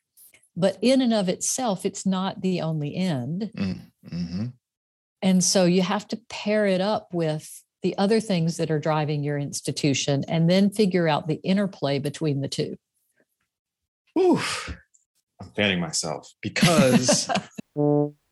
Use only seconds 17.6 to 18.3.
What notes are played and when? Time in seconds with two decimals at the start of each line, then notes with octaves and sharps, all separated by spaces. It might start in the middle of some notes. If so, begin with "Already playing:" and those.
17.77 D3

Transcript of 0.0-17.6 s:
But in and of itself, it's not the only end. Mm-hmm. And so you have to pair it up with the other things that are driving your institution and then figure out the interplay between the two. Oof. I'm fanning myself because